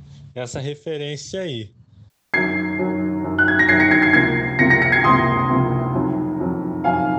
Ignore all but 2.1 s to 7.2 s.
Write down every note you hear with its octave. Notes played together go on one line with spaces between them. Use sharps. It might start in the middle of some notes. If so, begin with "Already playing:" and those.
F#2 D#3 F#3 G#6 C7
F#2 D#3 F#3
F#2 D#3 F#3
F#6
G#6
A#6
F#2 D#3 F#3 G#6 C7
A#6 C#7
G#6 C7
G#6 C7
C#2 C3 F3 A#3 G#6 C7
C#2 C3 F3 A#3 A#6 C#7
A#6 C#7
A#6 C#7
G#6 C7
C#2 C3 F3 A#3 C6 D#6
C#2 C3 F3 A#3
F2 D#3 F#3
F2 D#3 F#3
F2 D#3 F#3 F5 G#5